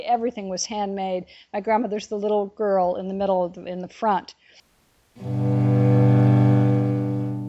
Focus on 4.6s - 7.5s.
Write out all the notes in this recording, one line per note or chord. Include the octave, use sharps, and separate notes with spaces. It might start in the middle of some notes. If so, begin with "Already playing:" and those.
G2 B2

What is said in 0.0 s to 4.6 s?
Everything was handmade. My grandmother's the little girl in the middle the, in the front.